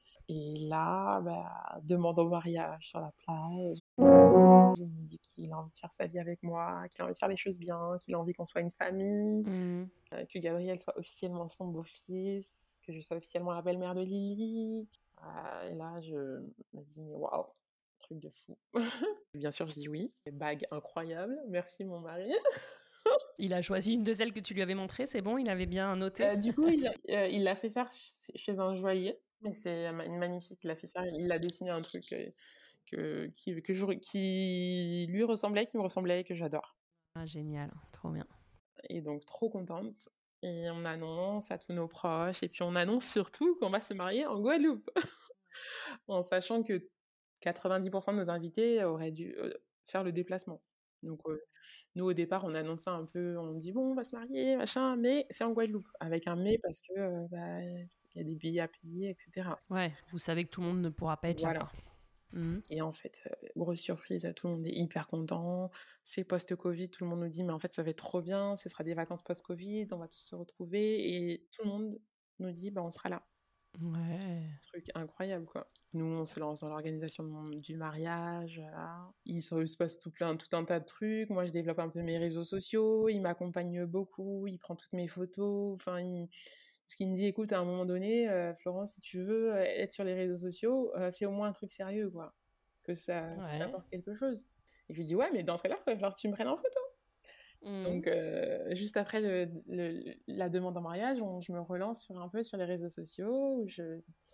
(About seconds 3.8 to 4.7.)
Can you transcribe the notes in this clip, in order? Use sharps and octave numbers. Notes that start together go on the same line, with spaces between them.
F#2 B2 F3 A#3 B3 C#4
F#3 B3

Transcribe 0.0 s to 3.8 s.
Et là, bah, demande au mariage sur la plage.